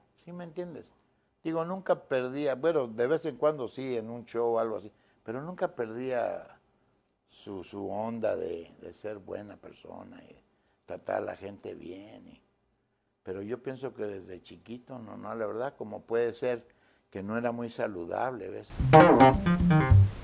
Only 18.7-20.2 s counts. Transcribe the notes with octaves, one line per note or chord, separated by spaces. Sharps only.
C3
D#3
F3
A#2
C3
G3
F3
F3
D#3
C3
G2